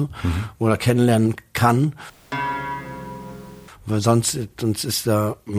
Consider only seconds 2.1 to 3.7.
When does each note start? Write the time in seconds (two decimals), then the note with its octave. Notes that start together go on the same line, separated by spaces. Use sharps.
2.32 C2 C#3 F3